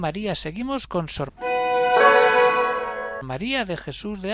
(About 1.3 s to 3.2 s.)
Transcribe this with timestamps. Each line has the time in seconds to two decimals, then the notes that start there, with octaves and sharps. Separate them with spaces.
1.41 B4 F#5
1.96 A3 C#5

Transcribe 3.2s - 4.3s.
María de Jesús de